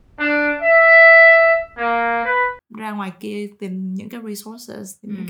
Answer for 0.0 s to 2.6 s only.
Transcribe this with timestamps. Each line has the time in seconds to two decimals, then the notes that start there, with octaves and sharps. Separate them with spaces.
0.19 D4
0.62 E5
1.78 A#3
2.24 B4